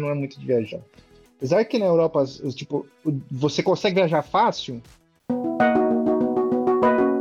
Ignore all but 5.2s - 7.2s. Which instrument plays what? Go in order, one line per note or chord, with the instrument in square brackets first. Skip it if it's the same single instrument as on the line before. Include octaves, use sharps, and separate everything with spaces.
[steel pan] B3
E4
A#3 D#5 F#5
D#4 F#4
A#3
D#4 F#4
B3
F#4
B3
F#4
A#3 B4 D#5
C#4 F#4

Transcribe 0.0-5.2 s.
não é muito de viajar. Apesar que na Europa, tipo, você consegue viajar fácil,